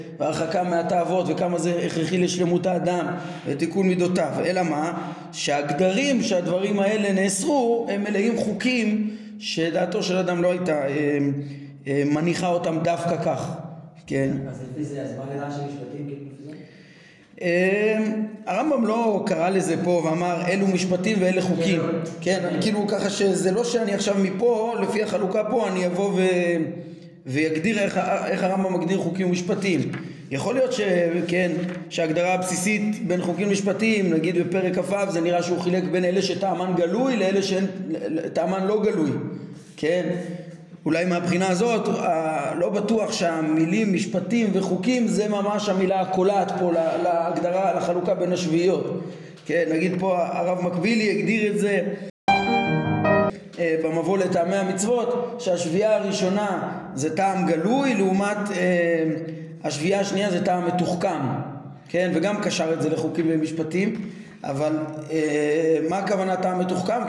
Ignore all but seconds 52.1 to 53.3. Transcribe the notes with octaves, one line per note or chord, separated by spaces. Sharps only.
G3 G5
A#3
D#3
G#2
G3 D#5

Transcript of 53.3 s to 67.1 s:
אה, במבוא לטעמי המצוות שהשביעייה הראשונה זה טעם גלוי לעומת אה, השביעייה השנייה זה טעם מתוחכם, כן, וגם קשר את זה לחוקים ומשפטים אבל אה, מה הכוונה טעם מתוחכם?